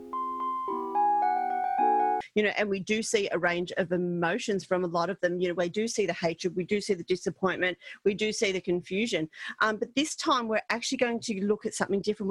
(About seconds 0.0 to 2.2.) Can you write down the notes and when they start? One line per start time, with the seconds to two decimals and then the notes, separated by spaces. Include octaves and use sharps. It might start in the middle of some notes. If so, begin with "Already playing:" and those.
Already playing: C4 F4 G#4
0.13 C6
0.40 C6
0.68 B3 E4 G4 B5
0.95 G#5
1.22 F#5
1.37 G5
1.50 F#5
1.64 G5
1.78 B3 D#4 F#4 A4 G#5
2.00 F#5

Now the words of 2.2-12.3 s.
You know, and we do see a range of emotions from a lot of them. You know, we do see the hatred, we do see the disappointment, we do see the confusion. Um, but this time, we're actually going to look at something different.